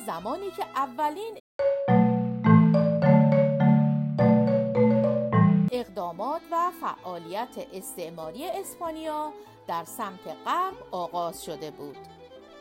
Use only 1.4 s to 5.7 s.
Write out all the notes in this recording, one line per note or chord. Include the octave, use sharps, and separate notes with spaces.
C#5
B2 F#3 A3
A2 E3 A3
D5
D3 F#3 A3 C#5
C#5
D3 F#3 A3
B2 F#3 A3 D5
C#5
B2 A3 B4
C#5
D5
A2 E3 G3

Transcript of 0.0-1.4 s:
زمانی که اولین